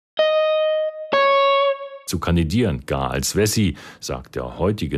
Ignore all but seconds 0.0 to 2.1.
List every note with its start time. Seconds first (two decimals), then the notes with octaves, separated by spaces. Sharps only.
0.19 D#5
1.13 C#5